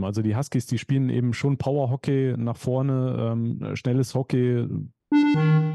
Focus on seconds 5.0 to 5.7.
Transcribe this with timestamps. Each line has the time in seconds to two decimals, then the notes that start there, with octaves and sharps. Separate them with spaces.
5.12 D4
5.23 D4
5.34 D#3